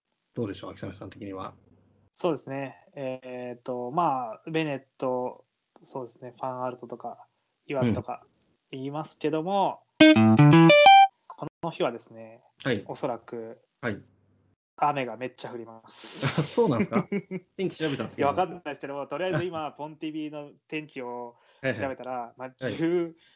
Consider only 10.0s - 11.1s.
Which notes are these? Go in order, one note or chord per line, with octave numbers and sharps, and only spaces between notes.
D#4
A2
D3
E3
D5
G5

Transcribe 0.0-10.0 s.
どうでしょう、秋雨さん的には？そうですね。えっ、と、まあ、ベネット、そうですね、ファンアルトとか、イワンとか言いますけども、